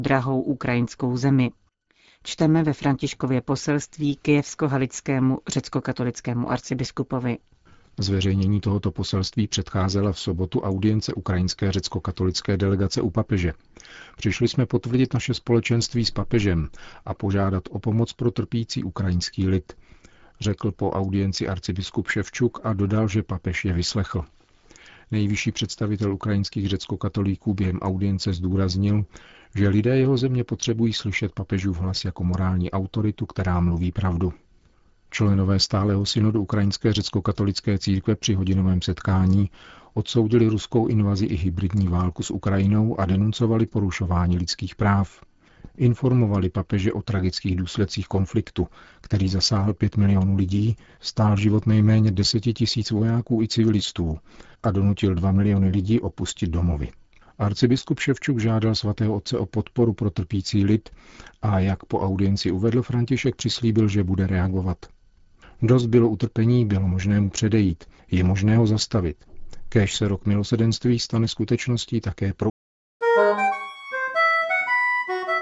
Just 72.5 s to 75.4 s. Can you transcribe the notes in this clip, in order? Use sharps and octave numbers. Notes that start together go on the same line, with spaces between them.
A#4
G#3
G5
C#6
C5
E5
F#5
B5
F#4
E5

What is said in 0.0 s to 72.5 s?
drahou ukrajinskou zemi. Čteme ve Františkově poselství kijevsko-halickému řecko-katolickému arcibiskupovi. Zveřejnění tohoto poselství předcházela v sobotu audience ukrajinské řecko-katolické delegace u papeže. Přišli jsme potvrdit naše společenství s papežem a požádat o pomoc pro trpící ukrajinský lid, řekl po audienci arcibiskup Ševčuk a dodal, že papež je vyslechl. Nejvyšší představitel ukrajinských řecko-katolíků během audience zdůraznil, že lidé jeho země potřebují slyšet papežův hlas jako morální autoritu, která mluví pravdu. Členové stáleho synodu Ukrajinské řecko-katolické církve při hodinovém setkání odsoudili ruskou invazi i hybridní válku s Ukrajinou a denuncovali porušování lidských práv. Informovali papeže o tragických důsledcích konfliktu, který zasáhl 5 milionů lidí, stál život nejméně 10 tisíc vojáků i civilistů a donutil 2 miliony lidí opustit domovy. Arcibiskup Ševčuk žádal svatého otce o podporu pro trpící lid a jak po audienci uvedl František přislíbil, že bude reagovat. Dost bylo utrpení, bylo možné mu předejít, je možné ho zastavit. Kéž se rok milosedenství stane skutečností také pro